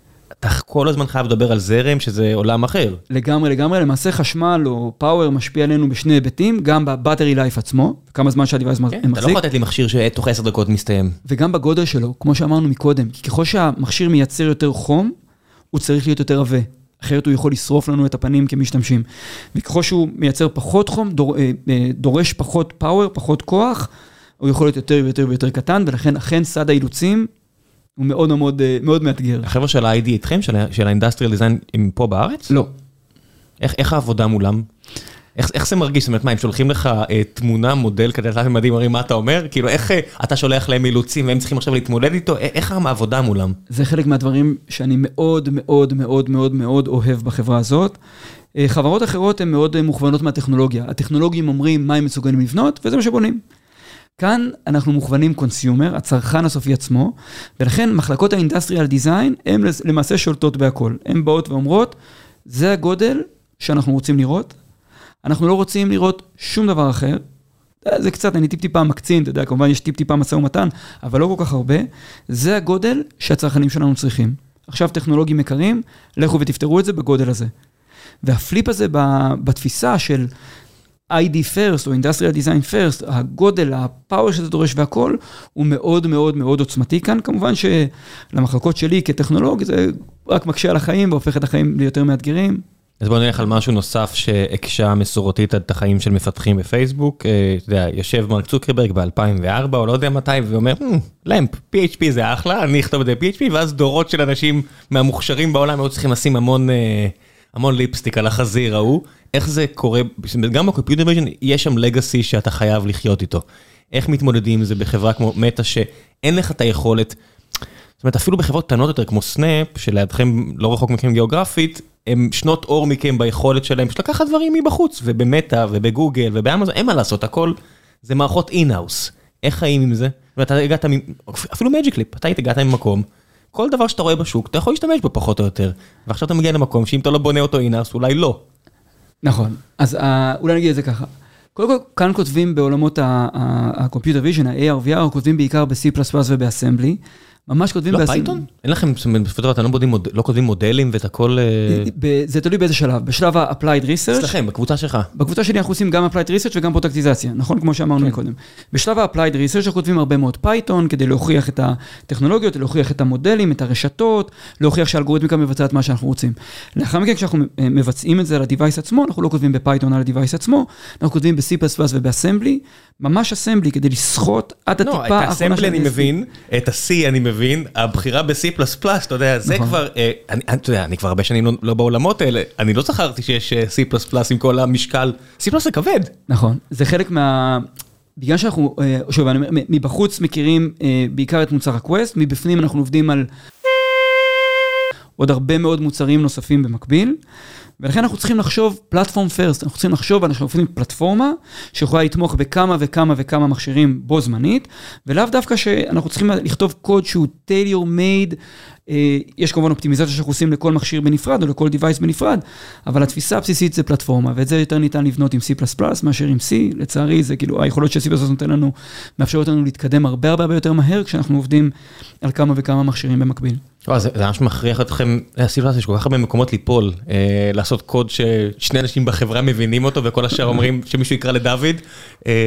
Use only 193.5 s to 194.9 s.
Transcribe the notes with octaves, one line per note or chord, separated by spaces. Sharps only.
C5